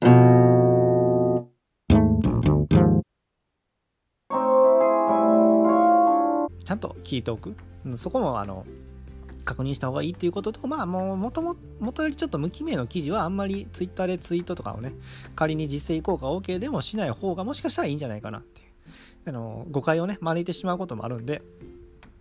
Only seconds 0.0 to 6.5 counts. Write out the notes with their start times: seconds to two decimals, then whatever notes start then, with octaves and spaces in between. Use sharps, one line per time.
0.02 F2 B2
1.90 D#2 G#2 G#3 A3
2.24 D1 A#1
2.43 G1 D2
2.71 D#2 G#2 F3
4.30 C4 D#4 C#5
4.64 E4
4.80 G#4
5.07 A2 G3 E4 G#5
5.64 F4 C#5
6.07 D4